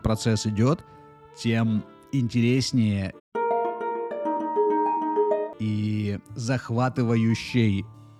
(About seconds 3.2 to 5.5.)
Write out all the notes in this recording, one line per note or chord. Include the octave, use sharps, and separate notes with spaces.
A#4
F5
F4
A#4
F4
D5
D#4
D#4
G#4
D#4
G#5
D#4
G#4
D#5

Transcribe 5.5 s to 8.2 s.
и захватывающей